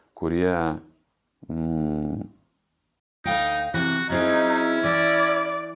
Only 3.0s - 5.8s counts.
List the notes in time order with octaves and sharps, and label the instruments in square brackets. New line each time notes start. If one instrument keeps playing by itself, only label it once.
[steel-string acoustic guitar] D2 F5 G5 [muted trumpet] D#4
[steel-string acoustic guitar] C3 E3 [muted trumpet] F#4
[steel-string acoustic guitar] F#3 C4 G#4 [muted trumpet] C#4 [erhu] D#4 [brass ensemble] E4
[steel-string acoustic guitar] E3 [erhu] D5